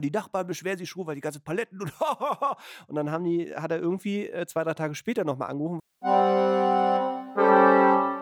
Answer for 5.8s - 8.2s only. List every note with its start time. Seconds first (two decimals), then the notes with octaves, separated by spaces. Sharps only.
6.04 G3 C4 F#5
7.37 G3 C#4 A4 C5